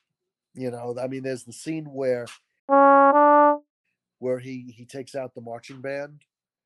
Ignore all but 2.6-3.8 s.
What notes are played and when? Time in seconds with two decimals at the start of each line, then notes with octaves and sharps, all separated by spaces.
2.70 C#4
3.13 D4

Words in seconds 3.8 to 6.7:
where he he takes out the marching band.